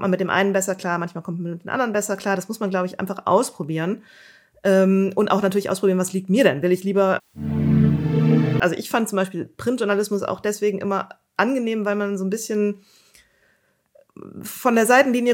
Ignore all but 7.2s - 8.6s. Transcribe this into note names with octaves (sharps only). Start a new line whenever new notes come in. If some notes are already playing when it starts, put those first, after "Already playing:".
F2 D3 A3
C3 D#3 A#3 A4